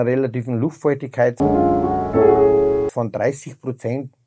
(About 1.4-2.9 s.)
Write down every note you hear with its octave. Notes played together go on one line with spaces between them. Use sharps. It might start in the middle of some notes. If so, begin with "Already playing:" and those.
Already playing: F#2 D3 G#3 C#4
F4
F#4
A2 F#3 A3 C#4 A4
G#4
F#4
G#4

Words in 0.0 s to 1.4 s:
relativen Luftfeuchtigkeit